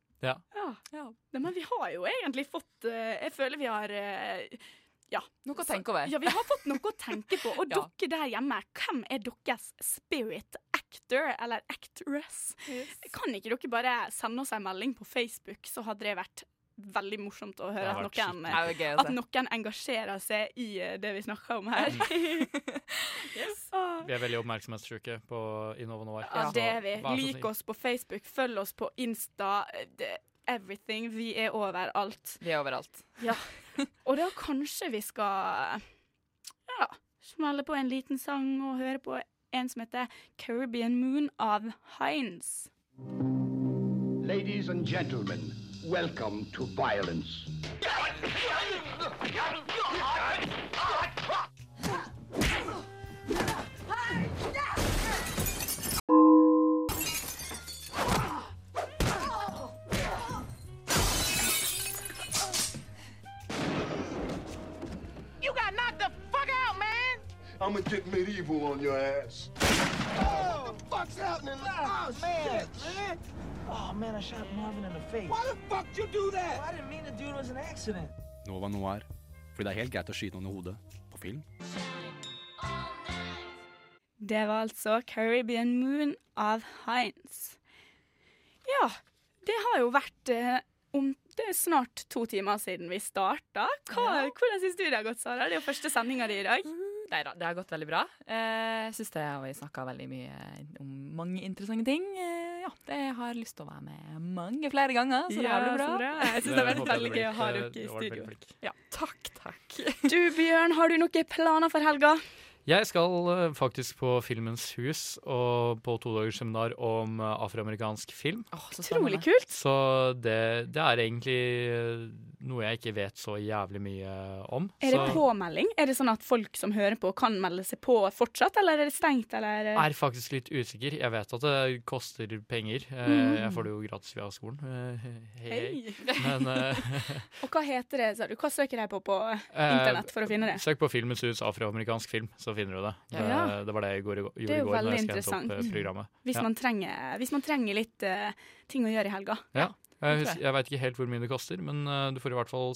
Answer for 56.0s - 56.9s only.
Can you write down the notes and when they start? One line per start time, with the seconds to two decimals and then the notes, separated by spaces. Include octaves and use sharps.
56.09 D#4 B4 B5 C6